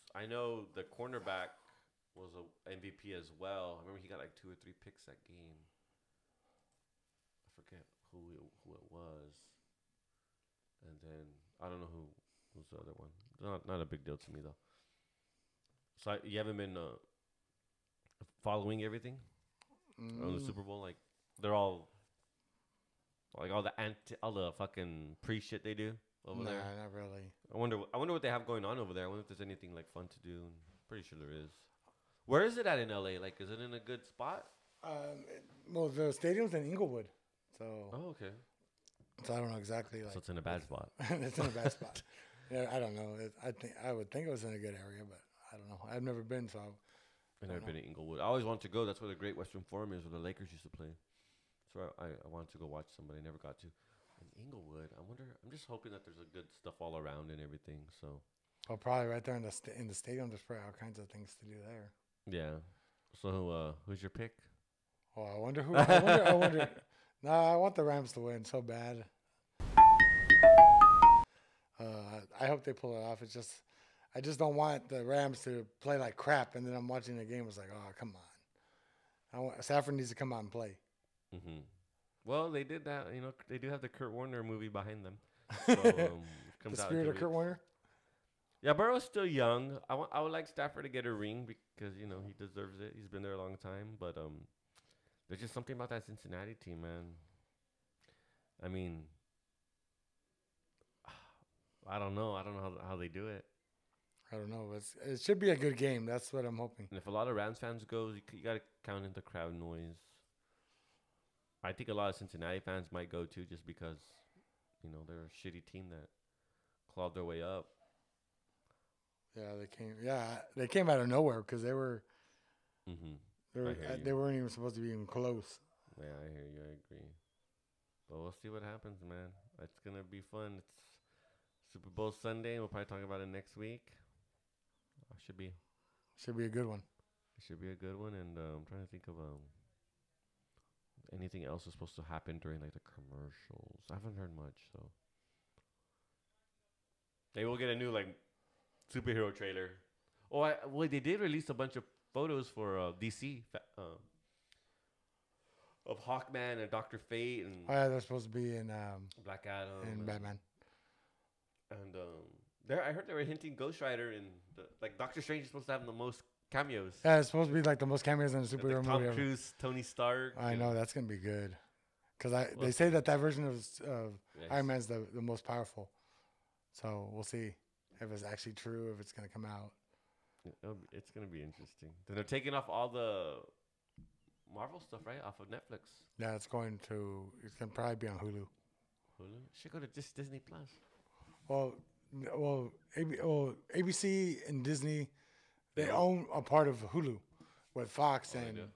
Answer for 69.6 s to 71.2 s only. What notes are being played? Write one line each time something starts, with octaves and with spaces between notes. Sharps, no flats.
A5
A#6
A#6
E5
G#5
D#6
A#5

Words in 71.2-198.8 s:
Uh, I hope they pull it off. It's just, I just don't want the Rams to play like crap, and then I'm watching the game. It's like, oh, come on. I want, Stafford needs to come out and play. Mm-hmm. Well, they did that. You know, they do have the Kurt Warner movie behind them. So, um, The comes out spirit of Kurt. Warner. Yeah, Burrow's still young. I want. I would like Stafford to get a ring because you know he deserves it. He's been there a long time. But um, there's just something about that Cincinnati team, man. I mean, I don't know. I don't know how, how they do it. I don't know. It's, it should be a good game. That's what I'm hoping. And if a lot of Rams fans go, you, you got to count in the crowd noise. I think a lot of Cincinnati fans might go too, just because you know they're a shitty team that clawed their way up. Yeah, they came. Yeah, they came out of nowhere because they were. Mm-hmm. They, were, I hear you. they weren't even supposed to be even close. Yeah, I hear you. I agree. But we'll see what happens, man. It's gonna be fun. It's Super Bowl Sunday. We'll probably talk about it next week. Should be Should be a good one. it should be a good one. And uh, I'm trying to think of um anything else is supposed to happen during like the commercials. I haven't heard much, so they will get a new like superhero trailer. Oh, I, well, they did release a bunch of photos for uh, DC um, of Hawkman and Doctor Fate and Oh yeah, they're supposed to be in um Black Adam in and, Batman. and um, there I heard they were hinting Ghost Rider and the, like Doctor Strange is supposed to have the most cameos. Yeah, it's supposed to be like the most cameos in a Like superhero Tom movie. ever. Cruise, Tony Stark. I know that's gonna be good. Cause I Well- they say that that version of of Yeah, Iron Man's the the most powerful. So we'll see if it's actually true. If it's gonna come out. It'll It's gonna be interesting. They're taking off all the Marvel stuff, right, off of Netflix. Yeah, it's going to. It's gonna probably be on Hulu. Hulu should go to just Disney Plus. Well, well, AB, well, ABC and Disney, they They own a part of Hulu, with Fox Oh, they and do?